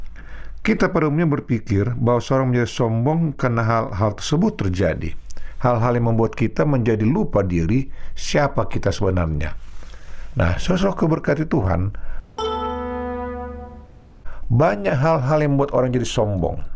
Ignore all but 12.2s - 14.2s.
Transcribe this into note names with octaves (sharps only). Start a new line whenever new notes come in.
D2 B3 A4